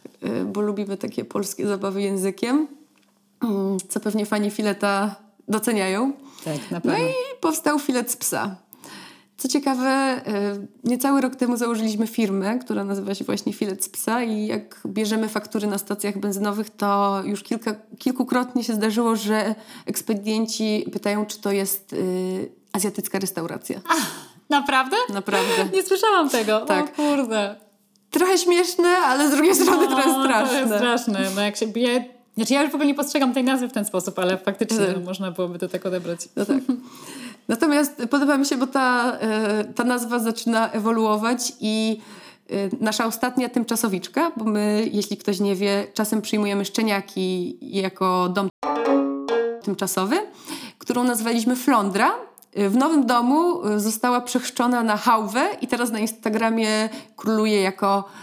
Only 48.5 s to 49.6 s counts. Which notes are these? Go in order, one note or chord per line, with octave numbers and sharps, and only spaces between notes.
D3 D4
A#3
C#3 C#4
A#3